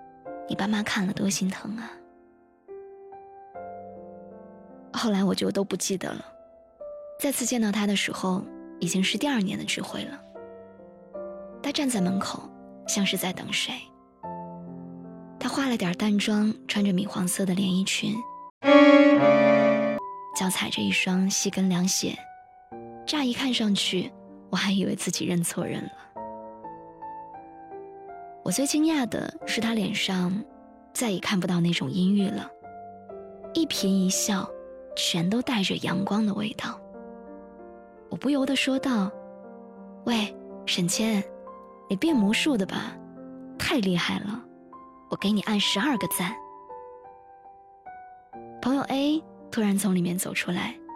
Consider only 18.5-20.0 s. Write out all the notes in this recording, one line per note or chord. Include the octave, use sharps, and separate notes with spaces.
C#4 D4 C#5
C#3 A3 D5